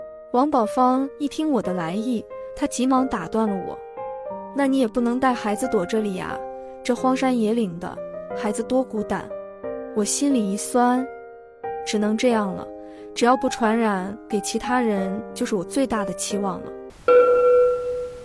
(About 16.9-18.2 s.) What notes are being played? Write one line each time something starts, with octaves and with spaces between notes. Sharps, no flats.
B4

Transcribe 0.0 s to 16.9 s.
王宝芳一听我的来意，他急忙打断了我：“那你也不能带孩子躲这里呀，这荒山野岭的，孩子多孤单。”我心里一酸，只能这样了。只要不传染给其他人，就是我最大的期望了。